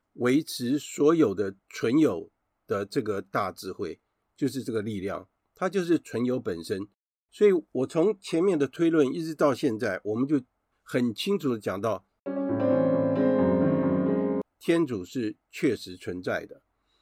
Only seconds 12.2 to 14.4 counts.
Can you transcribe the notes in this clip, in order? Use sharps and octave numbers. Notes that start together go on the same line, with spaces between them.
G3 C#4
C#4
A2
C4 D4
E3 C#4
A2
G#3 C4 D4
F#2
D#3
F#2
G#3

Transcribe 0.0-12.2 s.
维持所有的存有的这个大智慧，就是这个力量，它就是存有本身。所以我从前面的推论一直到现在，我们就很清楚的讲到，